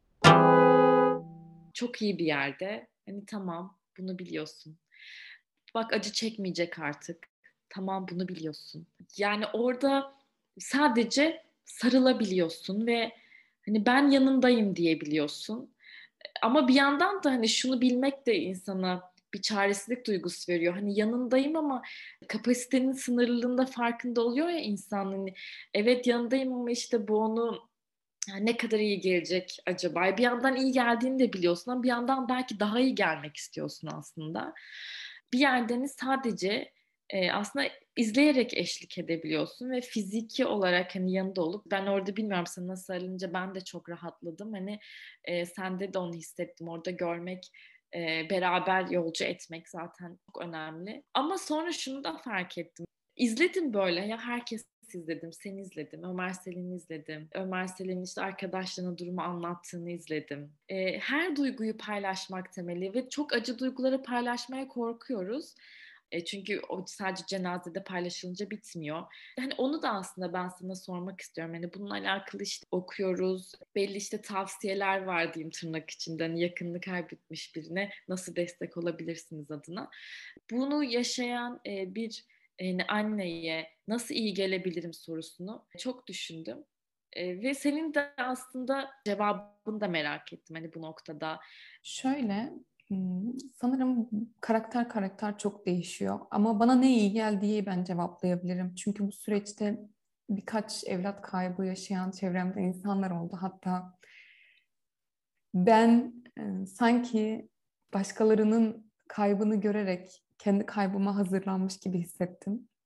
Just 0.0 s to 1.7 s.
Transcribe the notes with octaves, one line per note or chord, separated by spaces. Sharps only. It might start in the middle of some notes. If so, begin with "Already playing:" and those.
E3 G3 C4 F4 G#4 B4